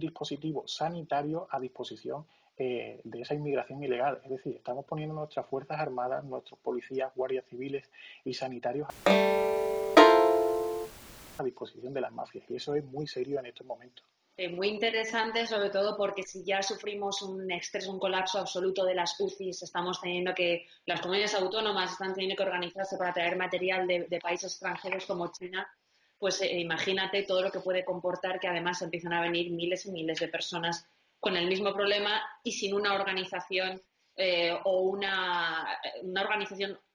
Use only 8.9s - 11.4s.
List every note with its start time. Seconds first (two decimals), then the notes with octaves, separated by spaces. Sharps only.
9.06 G3 A3
9.97 E4 F4 A4 A#4 C5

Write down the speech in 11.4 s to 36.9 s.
a disposición de las mafias. Y eso es muy serio en estos momentos. Eh, muy interesante, sobre todo porque si ya sufrimos un estrés, un colapso absoluto de las UCIs, estamos teniendo que, las comunidades autónomas están teniendo que organizarse para traer material de, países extranjeros como China, pues eh, imagínate todo lo que puede comportar que además empiezan a venir miles y miles de personas con el mismo problema y sin una organización eh, o una, una organización